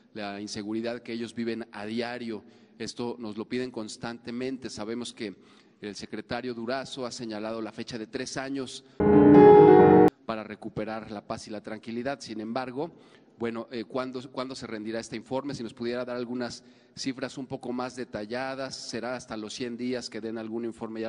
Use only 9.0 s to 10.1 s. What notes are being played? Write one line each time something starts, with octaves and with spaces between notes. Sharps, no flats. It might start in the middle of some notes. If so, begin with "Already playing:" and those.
Already playing: F1 D#2 D3 G#3
D3
F#3 G#4
D#3
F#4
F#1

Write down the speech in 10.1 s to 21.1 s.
para recuperar la paz y la tranquilidad. Sin embargo, bueno, eh, ¿cuándo, se rendirá este informe? Si nos pudiera dar algunas cifras un poco más detalladas, será hasta los 100 días que den algún informe ya